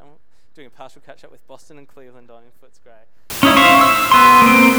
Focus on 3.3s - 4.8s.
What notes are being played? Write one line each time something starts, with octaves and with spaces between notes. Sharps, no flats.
C#4 D#4 E4
C5 E5 F5 C#6
E6
B3 C6
A#3 C4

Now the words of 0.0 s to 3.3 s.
I'm doing a pastoral catch up with Boston and Cleveland on in Footscray.